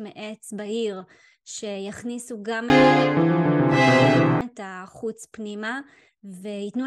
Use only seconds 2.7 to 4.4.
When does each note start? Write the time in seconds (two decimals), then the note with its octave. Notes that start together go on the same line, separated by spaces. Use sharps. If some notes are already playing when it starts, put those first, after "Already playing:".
Already playing: D3 C4 F4 G#4
3.17 E3
3.31 F3
3.45 D3
3.59 C3
3.73 C3 C4 G#4 C5 E5
3.87 B2
4.02 D3
4.16 E3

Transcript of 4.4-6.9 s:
את החוץ פנימה וייתנו